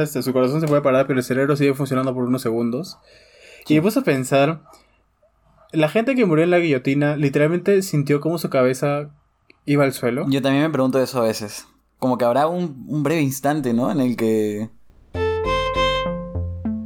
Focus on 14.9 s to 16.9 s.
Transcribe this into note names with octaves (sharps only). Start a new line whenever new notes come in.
F2 A4
G1 C5
G1 C5
F3
F2
A3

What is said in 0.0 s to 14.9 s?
este, su corazón se puede parar, pero el cerebro sigue funcionando por unos segundos. Y me puse a pensar, la gente que murió en la guillotina literalmente sintió como su cabeza iba al suelo. Yo también me pregunto eso a veces. Como que habrá un, un breve instante, ¿no? En el que...